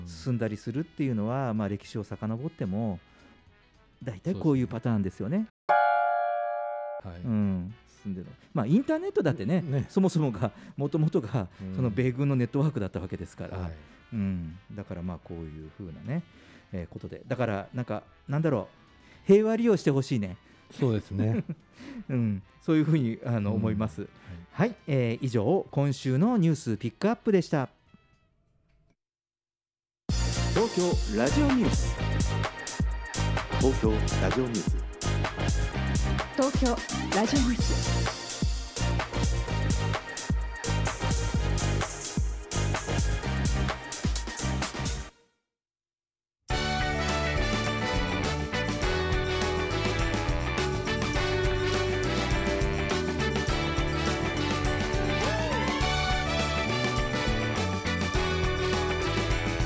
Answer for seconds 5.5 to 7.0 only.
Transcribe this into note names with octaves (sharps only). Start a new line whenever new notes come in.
D5 F5 F#5 G#5